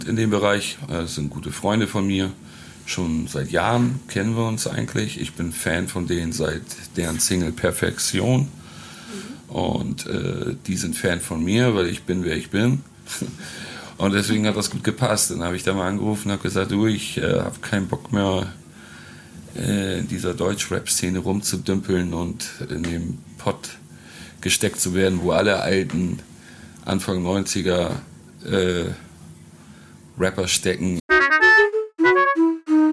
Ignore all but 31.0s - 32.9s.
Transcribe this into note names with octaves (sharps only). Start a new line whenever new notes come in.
D#4 F#4
C#4
D#4
F#4 A4
G#4
A4
E4
F#4 B4
C#5
C#5
E4
D#4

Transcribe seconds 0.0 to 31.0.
in dem Bereich, äh, sind gute Freunde von mir. Schon seit Jahren kennen wir uns eigentlich. Ich bin Fan von denen seit deren Single Perfektion. Und äh, die sind Fan von mir, weil ich bin, wer ich bin. Und deswegen hat das gut gepasst. Dann habe ich da mal angerufen und habe gesagt, du, ich äh, habe keinen Bock mehr äh, in dieser Deutsch-Rap-Szene rumzudümpeln und in dem Pott gesteckt zu werden, wo alle alten Anfang 90er äh, Rapper stecken